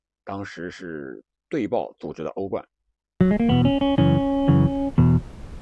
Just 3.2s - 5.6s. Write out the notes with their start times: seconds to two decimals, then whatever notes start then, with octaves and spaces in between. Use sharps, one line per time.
3.21 F#3
3.31 G#3
3.40 A#3
3.49 E2 B2 B3
3.65 C#4
3.81 C#4
3.98 F#2 C#3 E3 C#4
4.48 F#2 C#3 E3
4.98 E2 B2